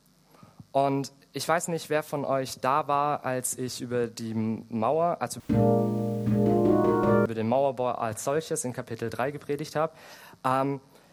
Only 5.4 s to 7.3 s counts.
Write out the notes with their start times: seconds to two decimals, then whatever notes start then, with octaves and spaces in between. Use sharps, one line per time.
5.49 A#2 G#3 A#3 D4
6.26 A#2 G#3 A#3 D4
6.46 D4 F4
6.65 D#4 F#4
6.84 F#4 A#4
7.03 A#2 G#3 A#4 D5